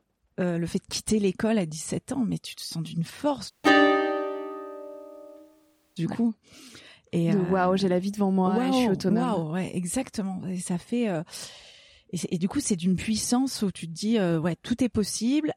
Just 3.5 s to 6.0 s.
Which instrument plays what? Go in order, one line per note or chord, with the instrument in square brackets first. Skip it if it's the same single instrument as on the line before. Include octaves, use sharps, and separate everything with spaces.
[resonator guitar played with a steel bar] D4 D#4 G4 D5